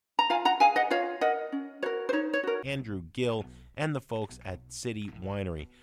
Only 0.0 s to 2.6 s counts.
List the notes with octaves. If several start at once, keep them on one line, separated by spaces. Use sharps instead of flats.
A#5
F4 F5 G#5
F#5 A#5
G#4 F5 G#5
D#5 F#5
F4 C#5 F5
A#4 D#5 F#5
C#4
F#4 A#4 C#5
C5
D#4 C#5
C#5
F#4 A#4